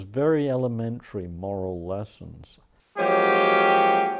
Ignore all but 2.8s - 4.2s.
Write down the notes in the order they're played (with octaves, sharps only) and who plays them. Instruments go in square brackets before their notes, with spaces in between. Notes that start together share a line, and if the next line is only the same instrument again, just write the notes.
[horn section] F3 F#3 G#3 A#3 C#4 G4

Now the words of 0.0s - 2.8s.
very elementary moral lessons,